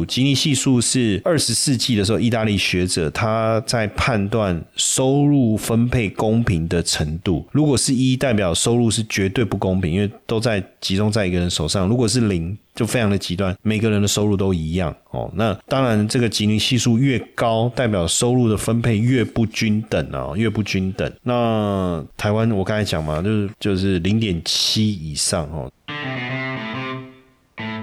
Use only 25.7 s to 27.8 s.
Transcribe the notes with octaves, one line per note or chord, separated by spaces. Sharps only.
D3
C3
B2
C3
A2
C3
A2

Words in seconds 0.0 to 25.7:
吉尼系数是二十世纪的时候，意大利学者他在判断收入分配公平的程度。如果是一，代表收入是绝对不公平，因为都在集中在一个人手上；如果是零，就非常的极端，每个人的收入都一样。哦。那当然，这个吉尼系数越高，代表收入的分配越不均等啊，越不均等。那台湾我刚才讲嘛，就是就是零点七以上哦。